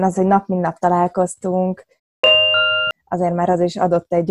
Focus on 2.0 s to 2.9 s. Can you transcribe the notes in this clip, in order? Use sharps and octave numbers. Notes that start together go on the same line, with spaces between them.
C5 D#5 F7
F6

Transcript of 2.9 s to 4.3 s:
azért már az is adott egy